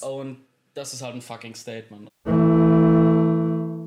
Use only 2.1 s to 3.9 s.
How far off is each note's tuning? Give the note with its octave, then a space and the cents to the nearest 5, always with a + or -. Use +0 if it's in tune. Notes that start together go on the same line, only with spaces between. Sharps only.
E3 -5 A3 +15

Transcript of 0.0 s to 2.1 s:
Und das ist halt ein fucking Statement.